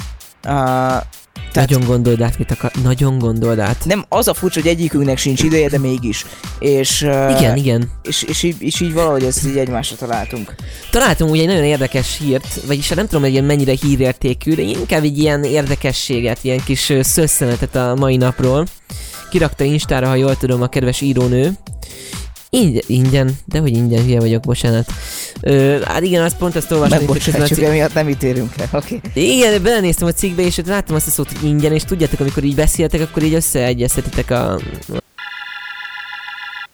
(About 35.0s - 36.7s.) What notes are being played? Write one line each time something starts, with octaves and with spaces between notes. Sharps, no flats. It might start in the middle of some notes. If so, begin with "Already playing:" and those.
G#5 B5 F6 A6